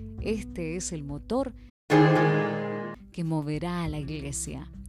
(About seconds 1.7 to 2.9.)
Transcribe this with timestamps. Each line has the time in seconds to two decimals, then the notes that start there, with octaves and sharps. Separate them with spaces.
1.90 A2 D3 D#3 G#4 C5
2.15 A#2 G#3